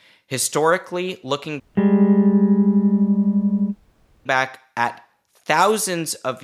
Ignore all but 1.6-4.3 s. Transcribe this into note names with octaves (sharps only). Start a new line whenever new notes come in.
G3 G#3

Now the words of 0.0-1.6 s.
Historically, looking